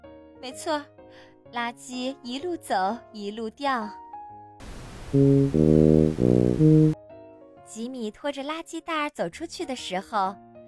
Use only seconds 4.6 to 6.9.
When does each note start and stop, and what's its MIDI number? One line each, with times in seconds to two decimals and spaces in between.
5.14 5.44 49
5.53 6.08 39
6.18 6.54 35
6.59 6.89 51